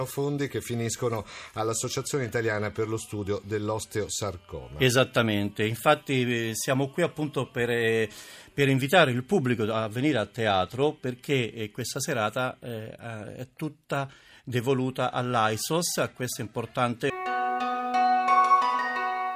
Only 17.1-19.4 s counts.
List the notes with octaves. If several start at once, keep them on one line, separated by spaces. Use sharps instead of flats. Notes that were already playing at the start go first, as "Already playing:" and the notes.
Already playing: F#4
B3
B3
F#4
B3 C#6
C#6
B3 B5
A#5
F#4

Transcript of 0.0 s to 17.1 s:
fondi che finiscono all'Associazione Italiana per lo Studio dell'Osteosarcoma. Esattamente, infatti eh, siamo qui appunto per, eh, per invitare il pubblico a venire a teatro perché eh, questa serata eh, è tutta devoluta all'AISOS, a questo importante